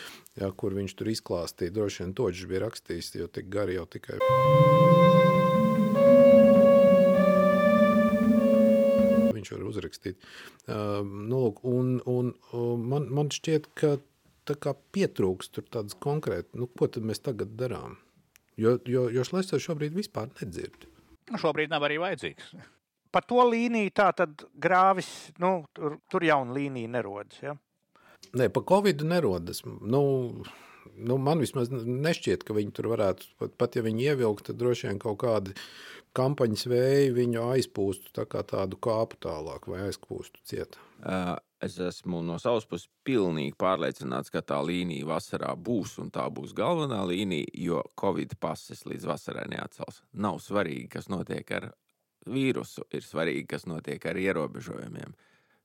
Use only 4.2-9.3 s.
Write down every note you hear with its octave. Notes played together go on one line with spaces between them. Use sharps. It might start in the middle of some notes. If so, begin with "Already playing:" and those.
Already playing: C5
C3
D3
E3
D#3
F3
F#3
G3
A3
G#3 A#3
C#5
B3
A#3
A3
G#3
G3 C#5
F#3
F#3 D5
G3
A#3
A3
G#3
A3
G#3 A#3
A3 B3
C#5
A3
A3
G#3 A#3
A3